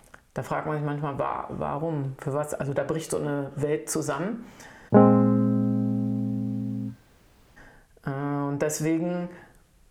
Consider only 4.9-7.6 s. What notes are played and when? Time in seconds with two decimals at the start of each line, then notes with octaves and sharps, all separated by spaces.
4.92 A#2 G#3 C4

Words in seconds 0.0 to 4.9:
da fragt man sich manchmal, warum, für was? Also da bricht so eine Welt zusammen.